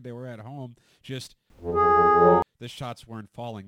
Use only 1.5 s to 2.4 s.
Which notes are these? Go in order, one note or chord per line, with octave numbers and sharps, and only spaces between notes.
F2
F2 G#4
F2
F2
F#3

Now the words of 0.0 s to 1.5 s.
They were at home. Just